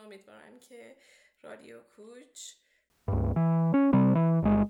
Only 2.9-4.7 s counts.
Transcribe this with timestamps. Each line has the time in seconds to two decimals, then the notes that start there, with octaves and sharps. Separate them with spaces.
3.08 C#2 G2
3.36 E3
3.74 C#4
3.93 C3 G3 C4
4.15 E3
4.43 G1 G#3